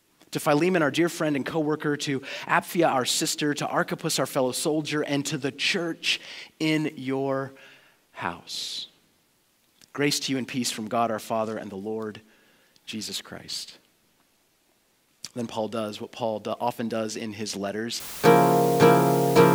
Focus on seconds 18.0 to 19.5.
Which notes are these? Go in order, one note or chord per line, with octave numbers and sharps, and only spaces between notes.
C#3 F3 A#3 E4
C#3 F3 A#3 E4
C#3 F3 A#3 E4